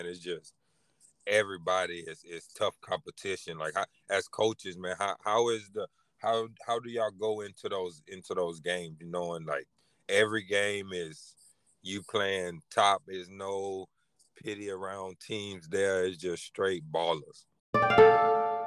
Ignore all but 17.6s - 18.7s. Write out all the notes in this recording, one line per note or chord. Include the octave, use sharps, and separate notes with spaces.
D5
G5
F5
A4